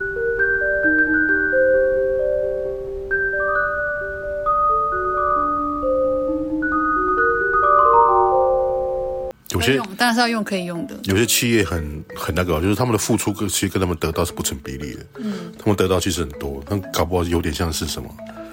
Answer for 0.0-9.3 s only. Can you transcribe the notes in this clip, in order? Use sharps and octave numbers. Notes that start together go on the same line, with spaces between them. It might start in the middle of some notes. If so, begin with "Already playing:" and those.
Already playing: G4 F#6
A#4
G4 G6
D5
D#4 G6
G6
D#4
F#6
G4 G6
C5
G4
G4
D5
G4
G4
G4
G4 G6
D5
D6
D#6
D5 F#6
D5
G4
D5
D5 D#6
A4
F#4 F#6
D#6
D5 D6
D#6
D4
D4
C5
D4
D#4
D#4
F#6
D#4 D#6
F#4
D#6
A#4 F#6
G4
D#6
D5 D6
C6
A#4
A#5
F#4 G5
C5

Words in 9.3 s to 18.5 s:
有些当然是要用可以用的。有些企业很很那个，就是他们的付出跟其实跟他们得到是不成比例的。嗯，他们得到其实很多，但搞不好有点像是什么，